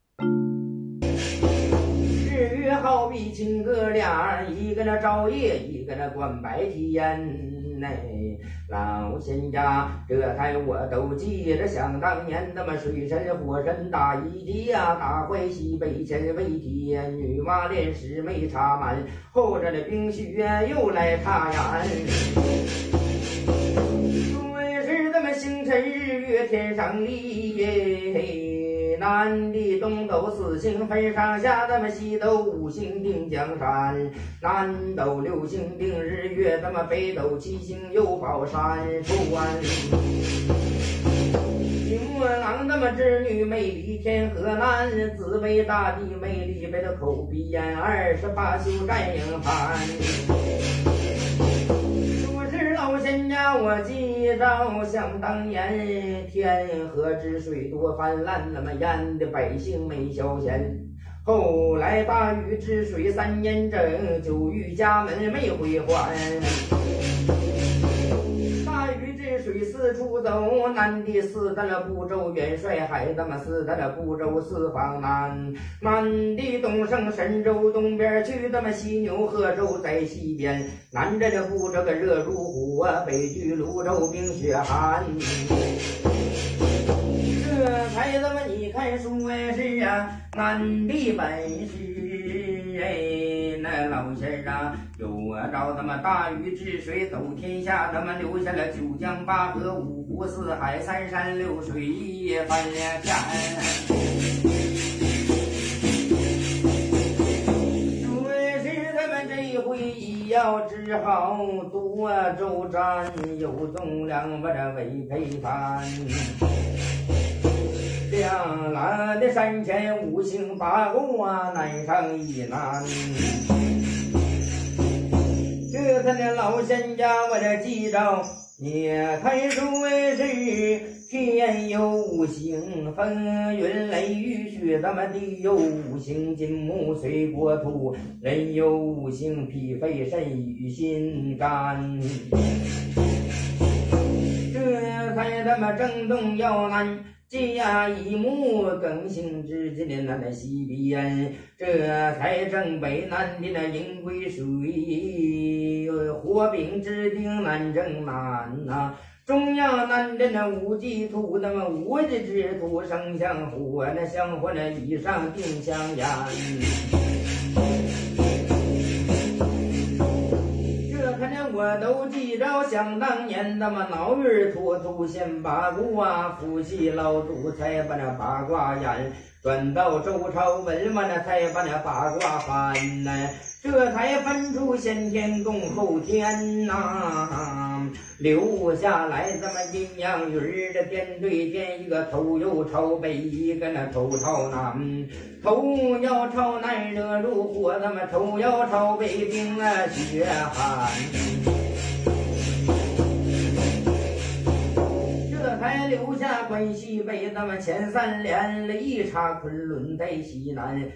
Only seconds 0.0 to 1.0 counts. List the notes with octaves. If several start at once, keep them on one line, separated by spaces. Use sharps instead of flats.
C#3 A3 D4 F4